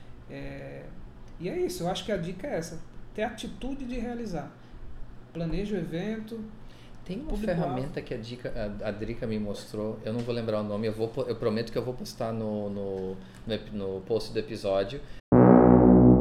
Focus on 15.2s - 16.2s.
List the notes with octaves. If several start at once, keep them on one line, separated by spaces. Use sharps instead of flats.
B1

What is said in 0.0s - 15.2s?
É, e é isso, eu acho que a dica é essa: ter atitude de realizar. Planeja o evento. Tem uma Público ferramenta que a, dica, a, a Drica me mostrou, eu não vou lembrar o nome, eu, vou, eu prometo que eu vou postar no, no, no, no post do episódio,